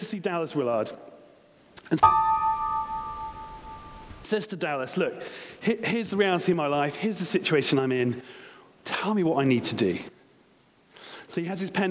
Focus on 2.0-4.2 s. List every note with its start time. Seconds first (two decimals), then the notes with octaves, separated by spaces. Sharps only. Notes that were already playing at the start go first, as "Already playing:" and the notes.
2.03 A5 D6 D#6